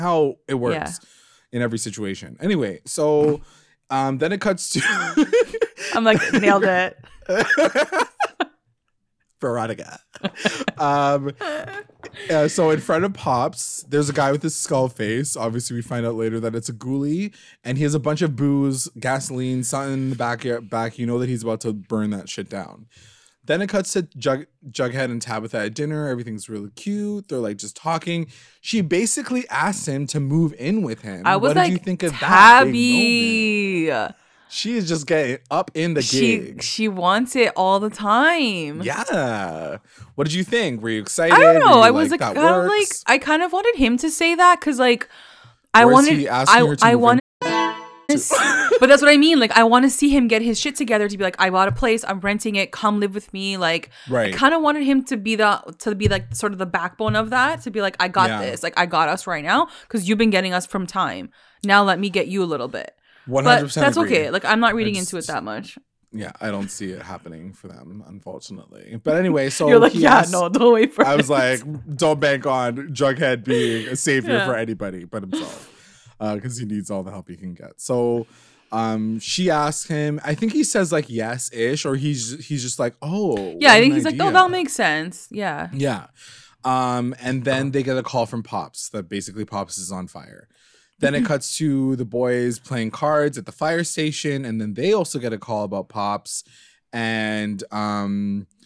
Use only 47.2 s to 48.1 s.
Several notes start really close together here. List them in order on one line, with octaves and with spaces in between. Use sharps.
B4 E4 A3